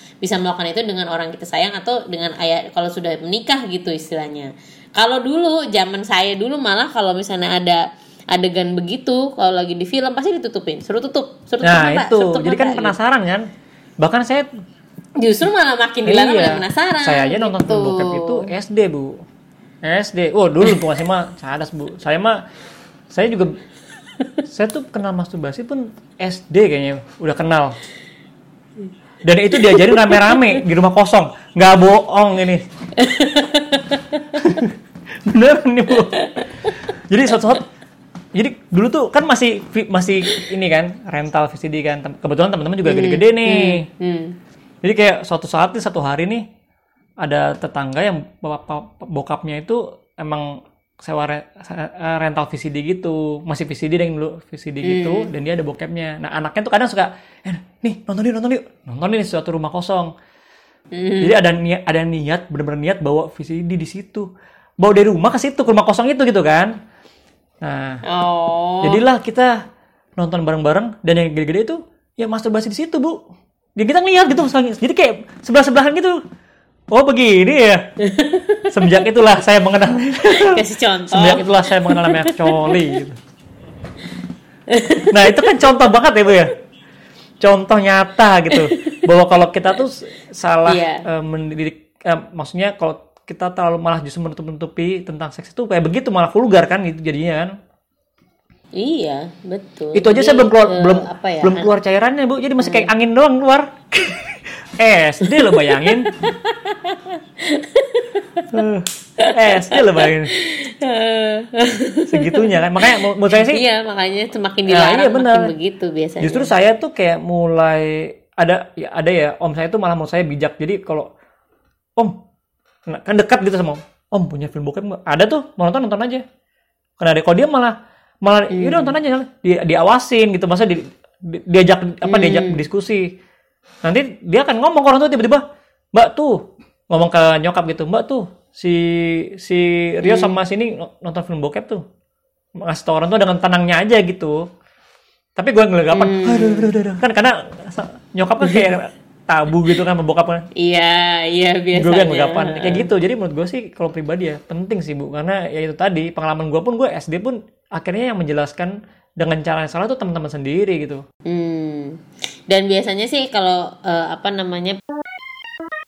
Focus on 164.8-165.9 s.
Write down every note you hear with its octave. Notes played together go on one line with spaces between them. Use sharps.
D4
F#5
C6
A#5
E4
D#5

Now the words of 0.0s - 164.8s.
bisa melakukan itu dengan orang kita sayang atau dengan ayah kalau sudah menikah gitu istilahnya. Kalau dulu zaman saya dulu malah kalau misalnya ada adegan begitu kalau lagi di film pasti ditutupin. Suruh tutup suruh tutup Nah mata, itu, suruh tutup jadi kan mata, gitu. penasaran kan. Bahkan saya justru malah makin dilarang iya, penasaran saya aja nonton gitu. film bokep itu SD bu. SD, oh dulu tuh masih mah cadas bu. Saya mah, saya juga, saya tuh kenal masturbasi pun SD kayaknya udah kenal. Dan itu diajarin rame-rame di rumah kosong. nggak bohong ini bener nih bu jadi suatu jadi dulu tuh kan masih masih ini kan rental VCD kan kebetulan teman-teman juga gede-gede nih Hmm. Jadi kayak suatu saat nih satu hari nih ada tetangga yang bapak- bokapnya itu emang sewa re- eh, rental VCD gitu. Masih VCD dan dulu. VCD gitu dan dia ada bokapnya. Nah anaknya tuh kadang suka eh, nih nonton yuk nonton yuk. Nonton nih suatu rumah kosong. Jadi ada niat ada niat bener-bener niat bawa VCD di situ. Bawa dari rumah ke situ ke rumah kosong itu gitu kan. Nah Oh. jadilah kita nonton bareng-bareng dan yang gede-gede itu ya masturbasi di situ bu ya kita ngeliat gitu misalnya. jadi kayak sebelah sebelahan gitu oh begini ya semenjak itulah saya mengenal kasih contoh. semenjak itulah saya mengenal namanya coli gitu. nah itu kan contoh banget ya bu ya contoh nyata gitu bahwa kalau kita tuh salah Iya. eh, mendidik eh, maksudnya kalau kita terlalu malah justru menutup-nutupi tentang seks itu kayak begitu malah vulgar kan gitu jadinya kan Iya, betul. itu aja Jadi, saya belum keluar eh, belum apa ya? belum keluar cairannya bu. Jadi masih kayak angin doang keluar. SD lo bayangin. Eh, SD lo bayangin. Segitunya kan. Makanya mau- menurut saya sih Iya, makanya semakin Ya, dilarang iya, benar. makin begitu biasanya. justru saya tuh kayak mulai ada ya ada ya om saya tuh malah menurut saya bijak. Jadi kalau om nah, kan dekat gitu sama om. Om punya film bokep ada tuh mau nonton nonton aja. Karena ada kalau dia malah malah Hmm. yaudah nonton aja dia diawasin gitu masa di, di- diajak apa Hmm. diajak diskusi nanti dia akan ngomong ke orang tuh tiba-tiba mbak tuh ngomong ke nyokap gitu mbak tuh si si Rio Hmm. sama sini nonton film bokep tuh ngasih tau orang tuh dengan tenangnya aja gitu tapi gue ngelegapan Hmm. kan karena nyokap kan kayak tabu gitu kan sama bokap kan Iya, iya gue biasanya. kan ngelegapan kayak gitu. Jadi menurut gue sih kalau pribadi ya penting sih bu. Karena ya itu tadi pengalaman gue pun gue SD pun akhirnya yang menjelaskan dengan cara yang salah tuh teman-teman sendiri gitu. Hmm. Dan biasanya sih kalau eh, apa namanya